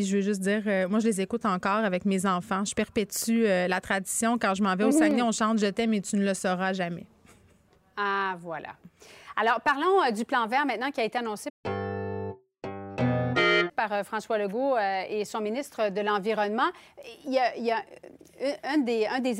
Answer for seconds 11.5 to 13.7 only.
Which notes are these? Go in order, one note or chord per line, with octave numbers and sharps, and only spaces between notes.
G2 A4
G2
F2 B2 B3
F3 F4 G#4 A#4 D#5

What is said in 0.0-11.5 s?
je veux juste dire, moi, je les écoute encore avec mes enfants. Je perpétue la tradition. Quand je m'en vais au Saguenay, on chante Je t'aime et tu ne le sauras jamais. Ah, voilà. Alors, parlons euh, du plan vert maintenant qui a été annoncé